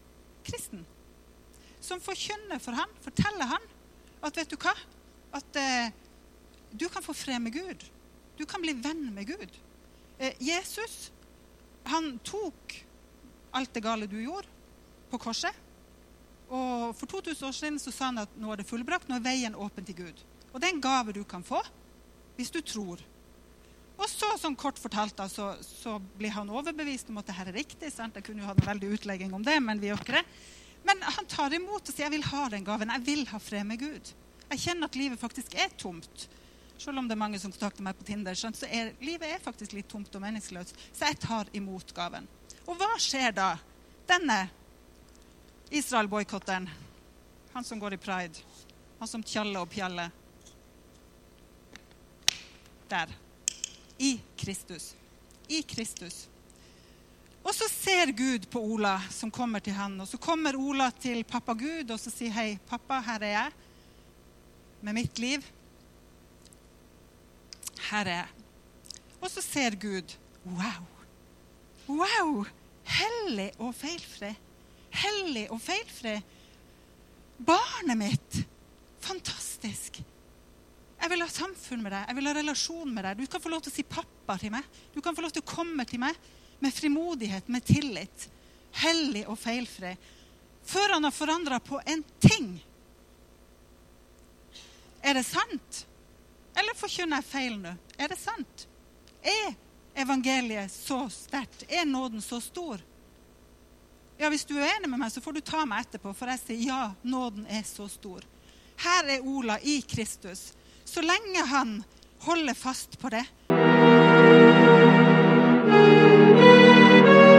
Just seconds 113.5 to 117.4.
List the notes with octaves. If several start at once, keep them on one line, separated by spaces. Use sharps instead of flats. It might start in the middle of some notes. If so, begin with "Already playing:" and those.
Already playing: E3 G3 B3
A#4
D#3 G3 A#3 G#4
B4
C#5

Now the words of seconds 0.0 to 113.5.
kristen som forkynner for han, forteller han at vet du hva? At eh, du kan få fred med Gud. Du kan bli venn med Gud. Eh, Jesus han tok alt det gale du gjorde, på korset. Og For 2000 år siden så sa han at nå er det fullbrakt, nå er veien åpen til Gud. Og det er en gave du kan få hvis du tror. Og så, som kort fortalt, da, så, så blir han overbevist om at det her er riktig. Sant? Jeg kunne jo hatt en veldig utlegging om det, men vi gjør ikke det. Men han tar imot og sier jeg vil ha den gaven. Jeg vil ha fred med Gud. Jeg kjenner at livet faktisk er tomt. Selv om det er mange som kontakter meg på Tinder, så er livet er faktisk litt tomt og meningsløst. Så jeg tar imot gaven. Og hva skjer da? Denne Israel-boikotteren, han som går i pride, han som tjaller og pjaller Der i Kristus. I Kristus. Og så ser Gud på Ola som kommer til han, og så kommer Ola til pappa Gud og så sier hei, pappa, her er jeg med mitt liv. Her er. Og så ser Gud wow. Wow! Hellig og feilfri. Hellig og feilfri. Barnet mitt. Fantastisk. Jeg vil ha samfunn med deg, jeg vil ha relasjon med deg. Du kan få lov til å si pappa til meg. Du kan få lov til å komme til meg med frimodighet, med tillit. Hellig og feilfri. Før han har forandra på en ting. Er det sant? Eller forkynner jeg feil nå? Er det sant? Er evangeliet så sterkt? Er nåden så stor? Ja, Hvis du er enig med meg, så får du ta meg etterpå, for jeg sier ja, nåden er så stor. Her er Ola i Kristus så lenge han holder fast på det,